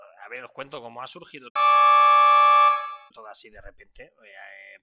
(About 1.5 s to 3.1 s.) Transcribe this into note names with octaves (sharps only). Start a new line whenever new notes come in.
D5 G#5 C#6 D6 E6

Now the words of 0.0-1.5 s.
a ver, os cuento cómo ha surgido